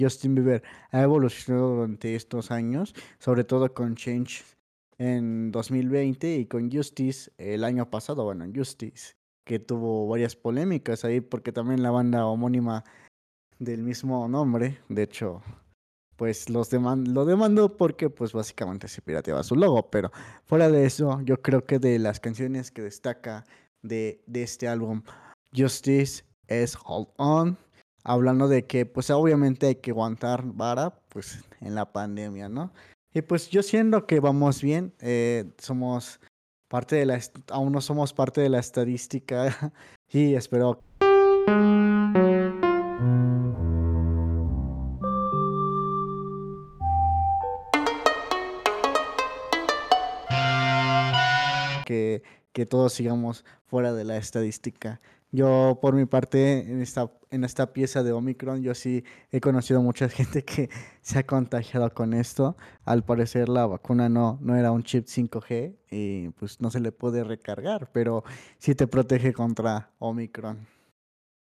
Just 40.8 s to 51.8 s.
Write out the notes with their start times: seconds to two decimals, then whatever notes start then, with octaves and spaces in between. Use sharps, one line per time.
41.01 G4
41.47 G#3
42.15 F#3
42.63 F4
43.00 B2
43.55 E2
44.45 C2
45.01 G3 C5 D6
45.32 D3 G3 G4
46.81 E2 G5
47.41 B4 G5 A5
47.74 D4
47.86 A#4
48.06 D#5
48.31 F#4
48.66 G#3
48.84 C#4
48.95 D#5
49.19 C5
49.53 E4
49.69 D5
49.91 F#5
50.31 C3 F5
51.14 C#3 F#5 B5